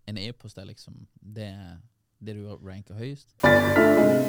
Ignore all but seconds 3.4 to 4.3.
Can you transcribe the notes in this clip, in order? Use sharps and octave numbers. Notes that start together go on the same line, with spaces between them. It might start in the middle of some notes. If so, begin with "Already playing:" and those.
G1 D5 G#5 F6 A6 B6
A3 D4 F4 E5 F6 B6
C3 G#3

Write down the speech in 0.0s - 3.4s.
En e-post er liksom det, det du ranker høyest.